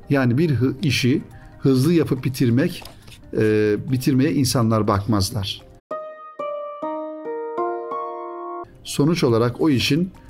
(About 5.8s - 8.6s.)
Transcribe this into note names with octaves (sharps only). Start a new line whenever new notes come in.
D#5
D5
D#4
A#4
F4
C#6